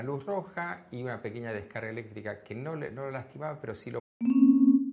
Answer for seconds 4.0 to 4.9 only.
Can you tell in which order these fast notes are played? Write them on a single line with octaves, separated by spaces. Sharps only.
A#3 C4 C#4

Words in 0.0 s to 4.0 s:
luz roja y una pequeña descarga eléctrica que no, le, no lo lastimaba, pero sí lo